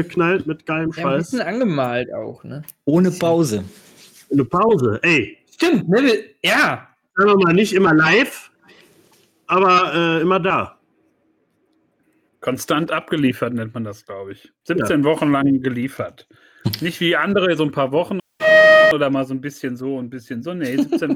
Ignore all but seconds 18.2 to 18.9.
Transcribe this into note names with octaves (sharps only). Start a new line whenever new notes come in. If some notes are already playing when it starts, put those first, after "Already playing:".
D#5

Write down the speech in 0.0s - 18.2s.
geknallt mit geilem Scheiß. Ja, ein bisschen angemalt auch, ne? Ohne Pause. Ohne Pause, ey. Stimmt, ne? Ja. Sagen wir mal, nicht immer live, aber äh, immer da. Konstant abgeliefert nennt man das, glaube ich. 17 ja. Wochen lang geliefert. Nicht wie andere so ein paar Wochen